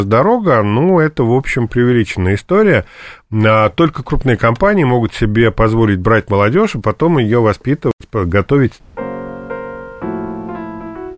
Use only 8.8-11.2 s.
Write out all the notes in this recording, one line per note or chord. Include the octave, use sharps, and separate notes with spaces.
C#3 F#3 A#3 A#4 C5
A#4 C5
A2 F3 A#3 E4 F#4
F4
E4
E4
F#4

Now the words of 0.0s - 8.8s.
дорога, ну, это, в общем, преувеличенная история. А только крупные компании могут себе позволить брать молодежь, и потом ее воспитывать, готовить и